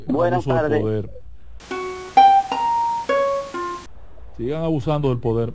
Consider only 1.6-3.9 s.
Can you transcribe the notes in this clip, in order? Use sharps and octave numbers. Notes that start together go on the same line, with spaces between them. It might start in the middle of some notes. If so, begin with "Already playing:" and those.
F#4
G5
A#5
C#5
F4